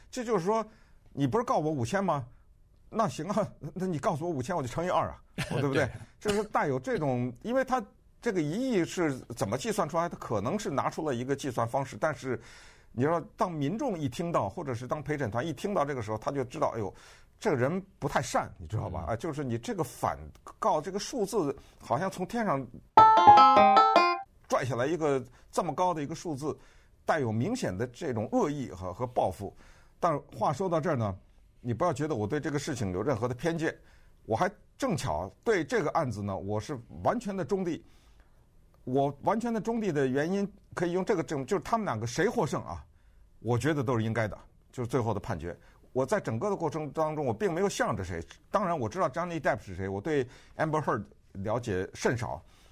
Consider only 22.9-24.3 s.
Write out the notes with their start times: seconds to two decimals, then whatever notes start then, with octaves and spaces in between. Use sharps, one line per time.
22.97 A4 A5
23.17 F4
23.27 G#5
23.37 C4
23.56 G#3 G5
23.77 A4
23.96 F4